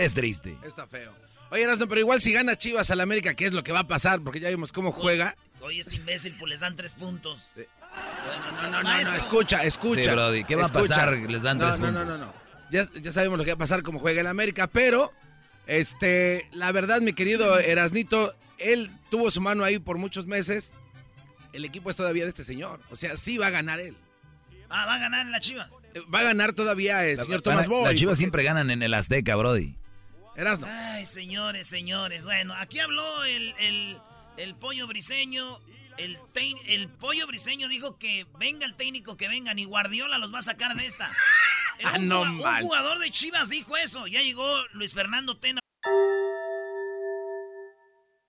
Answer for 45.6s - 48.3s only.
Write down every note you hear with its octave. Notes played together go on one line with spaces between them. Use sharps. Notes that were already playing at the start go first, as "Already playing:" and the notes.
G4 E5 A#5 A6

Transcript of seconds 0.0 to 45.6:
Es triste. Está feo. Oye, Erasmo, pero igual si gana Chivas al América, ¿qué es lo que va a pasar? Porque ya vimos cómo juega. Oye, este imbécil, pues les dan tres puntos. No, no, no, no, escucha, escucha. Sí, Brody, ¿qué va a escucha. pasar? Les dan no, tres no, puntos. No, no, no, Ya, ya sabemos lo que va a pasar como juega el América, pero, este, la verdad, mi querido Erasnito, él tuvo su mano ahí por muchos meses. El equipo es todavía de este señor. O sea, sí va a ganar él. Ah, va a ganar la Chivas. Eh, Va a ganar todavía el La- señor la- Tomás Boy. Las Chivas porque- siempre ganan en el Azteca, Brody. Erasno. Ay, señores, señores. Bueno, aquí habló el, el, el pollo briseño. El, el pollo briseño dijo que venga el técnico que venga, ni Guardiola los va a sacar de esta. Ah, un, no un jugador de Chivas dijo eso. Ya llegó Luis Fernando Tena.